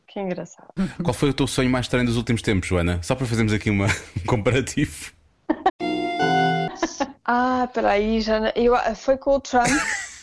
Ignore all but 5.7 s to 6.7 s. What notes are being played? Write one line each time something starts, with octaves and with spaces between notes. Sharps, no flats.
B1 F4 F5
C3 E3 A4 F#5